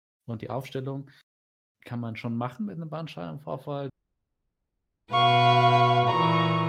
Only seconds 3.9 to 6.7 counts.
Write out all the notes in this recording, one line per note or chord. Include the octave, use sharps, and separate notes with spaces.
B2 B4 F5 C#6
A#2 E3 A#5 C#6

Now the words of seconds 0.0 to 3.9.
und die Aufstellung, kann man schon machen mit einem Bandscheibenvorfall.